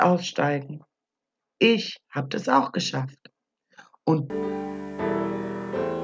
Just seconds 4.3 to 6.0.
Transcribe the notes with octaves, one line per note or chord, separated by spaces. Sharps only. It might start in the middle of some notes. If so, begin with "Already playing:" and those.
Already playing: D2 D3 G3
G4
E1 E2 E3 G3 E4 A4
E2 E3 A3 G4 C5